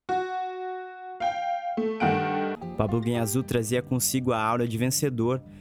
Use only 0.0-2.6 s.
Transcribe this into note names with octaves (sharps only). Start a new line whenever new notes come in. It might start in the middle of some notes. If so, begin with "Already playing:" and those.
F#4
F5 G5
A3
G2 D#3 A3 F#5 D7